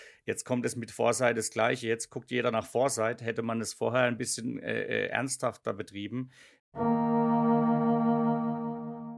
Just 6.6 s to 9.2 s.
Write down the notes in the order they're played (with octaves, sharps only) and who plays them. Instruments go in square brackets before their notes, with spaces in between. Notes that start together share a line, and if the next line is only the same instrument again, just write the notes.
[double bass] D#3 A#3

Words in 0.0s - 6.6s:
Jetzt kommt es mit Foresight das Gleiche. Jetzt guckt jeder nach Foresight. Hätte man es vorher ein bisschen äh, äh ernsthafter betrieben,